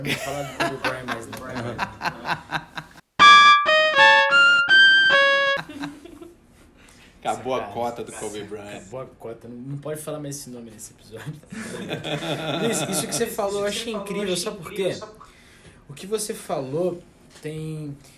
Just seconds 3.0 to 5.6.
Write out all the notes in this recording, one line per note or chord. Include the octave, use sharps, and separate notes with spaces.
D6 G#6
D#5
C#5 A5
F6
G6
C#5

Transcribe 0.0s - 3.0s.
me falar do Kobe Bryant mais não.